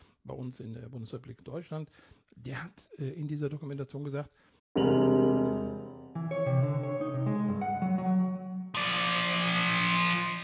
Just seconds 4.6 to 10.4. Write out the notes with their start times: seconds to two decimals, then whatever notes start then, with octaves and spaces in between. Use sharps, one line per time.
4.76 E1 C3 G3 A#4 F7 F#7
6.15 E3
6.31 C#5
6.46 C3
6.63 D3
6.83 C#5
7.01 D#4
7.14 C3
7.26 G#3
7.48 G2
7.61 F#5
7.82 F#3
7.98 F#3
8.75 F3 D5